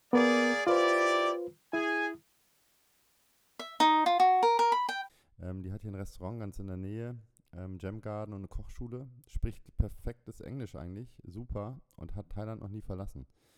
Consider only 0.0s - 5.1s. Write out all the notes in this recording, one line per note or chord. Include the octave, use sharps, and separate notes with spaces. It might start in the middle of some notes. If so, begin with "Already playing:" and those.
A#3 B3 G#4 A#4 D5
E4 F4 G4 B4 C5 D5
E4 G#4 G#5
E5
D#4
F4
F#4
A#4
A#4
B5
G5